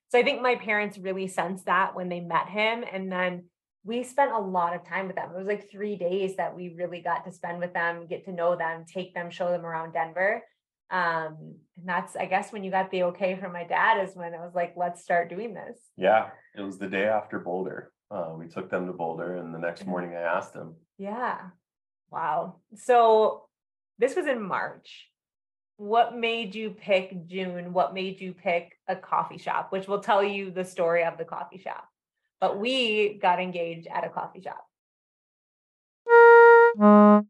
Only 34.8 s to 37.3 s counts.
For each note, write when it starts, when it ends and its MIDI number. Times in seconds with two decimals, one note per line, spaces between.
36.09 36.66 70
36.77 37.16 56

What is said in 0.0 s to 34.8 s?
So I think my parents really sensed that when they met him, and then we spent a lot of time with them. It was like three days that we really got to spend with them, get to know them, take them, show them around Denver um and that's i guess when you got the okay from my dad is when it was like let's start doing this. Yeah it was the day after boulder. Uh, we took them to boulder and the next morning i asked them. Yeah. Wow. So this was in march. What made you pick june? What made you pick a coffee shop? Which will tell you the story of the coffee shop. But we got engaged at a coffee shop.